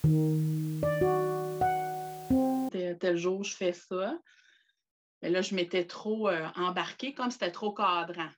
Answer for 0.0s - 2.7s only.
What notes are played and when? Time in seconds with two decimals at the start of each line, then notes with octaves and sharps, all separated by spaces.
0.04 D#3
0.83 D5
1.01 F#4
1.61 F#5
2.30 C4